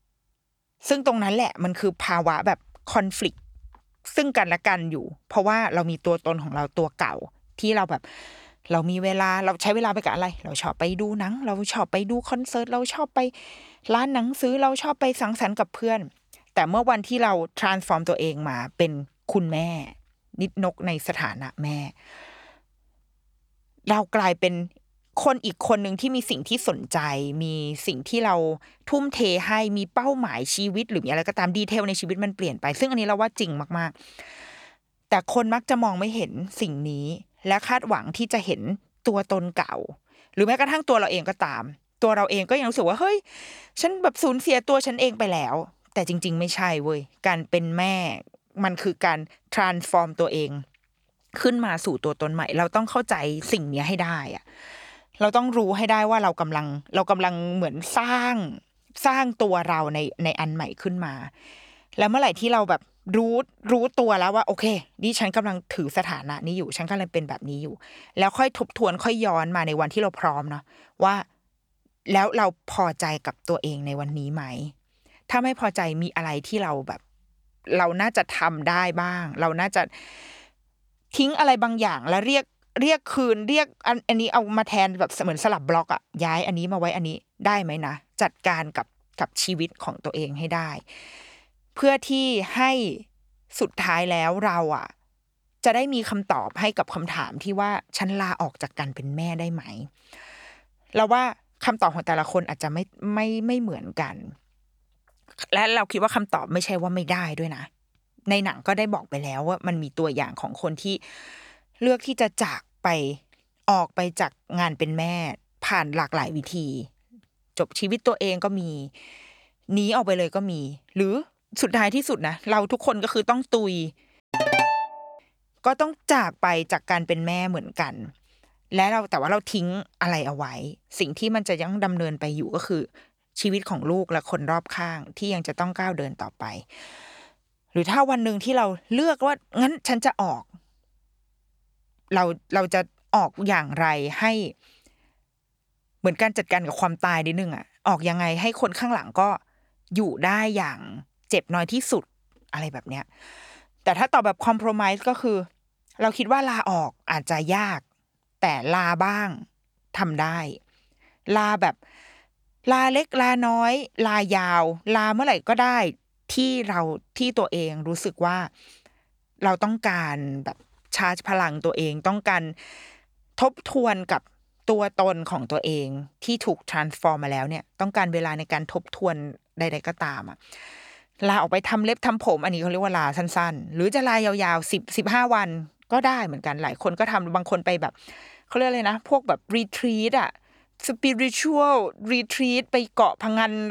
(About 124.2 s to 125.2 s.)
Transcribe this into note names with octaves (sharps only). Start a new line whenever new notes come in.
A5
D#5
D5
G5
A5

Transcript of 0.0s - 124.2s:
ซึ่งตรงนั้นแหละมันคือภาวะแบบ คอน FLICT ซึ่งกันและกันอยู่ เพราะว่าเรามีตัวตนของเราตัวเก่าที่เราแบบเรามีเวลาเราใช้เวลาไปกับอะไร เราชอบไปดูหนัง เราชอบไปดูคอนเสิร์ตเราชอบไปร้านหนังซื้อเราชอบไปสังสรรค์กับเพื่อน แต่เมื่อวันที่เรา transform ตัวเองมาเป็น คุณแม่นิดนกในสถานะแม่เรากลายเป็นคนอีกคนหนึ่งที่มีสิ่งที่สนใจมีสิ่งที่เราทุ่มเทให้มีเป้าหมายชีวิต หรือมีอะไรก็ตามดีเทลในชีวิตมันเปลี่ยนไป ซึ่งอันนี้เราว่าจริงมากๆ แต่คนมักจะมองไม่เห็นสิ่งนี้และคาดหวังที่จะเห็นตัวตนเก่าหรือแม้กระทั่งตัวเราเองก็ตามตัวเราเองก็ยังรู้สึกว่าเฮ้ยฉันแบบสูญเสียตัวฉันเองไปแล้วแต่จริง ๆ ไม่ใช่เว้ยการเป็นแม่มันคือการ transform ตัวเอง ขึ้นมาสู่ตัวตนใหม่ เราต้องเข้าใจสิ่งนี้ให้ได้อะเราต้องรู้ให้ได้ว่าเรากำลังเรากำลังเหมือนสร้างสร้างตัวเราในในอันใหม่ขึ้นมาแล้วเมื่อไหร่ที่เราแบบรู้รู้ตัวแล้วว่า โอเคนี่ฉันกำลังถือสถานะนี้อยู่ ฉันกำลังเป็นแบบนี้อยู่แล้วค่อยทบทวนค่อยย้อนมาในวันที่เราพร้อมเนาะว่าแล้วเราพอใจกับตัวเองในวันนี้ไหมถ้าไม่พอใจมีอะไรที่เราแบบเราน่าจะทำได้บ้าง เราน่าจะทิ้งอะไรบางอย่างแล้วเรียกเรียกคืนเรียกอันอันนี้เอามาแทนแบบเหมือนสลับบล็อกอะย้ายอันนี้มาไว้อันนี้ได้ไหมนะ จัดการกับกับชีวิตของตัวเองให้ได้เพื่อที่ให้สุดท้ายแล้วเราอะจะได้มีคำตอบให้กับคำถามที่ว่าฉันลาออกจากการเป็นแม่ได้ไหมเราว่าคำตอบของแต่ละคนอาจจะไม่ไม่ไม่เหมือนกันและเราคิดว่าคำตอบไม่ใช่ว่าไม่ได้ด้วยนะในหนังก็ได้บอกไปแล้วว่ามันมีตัวอย่างของคนที่เลือกที่จะจากไปออกไปจากงานเป็นแม่ผ่านหลากหลายวิธีจบชีวิตตัวเองก็มีหนีออกไปเลยก็มีหรือสุดท้ายที่สุดนะเราทุกคนก็คือต้องตุย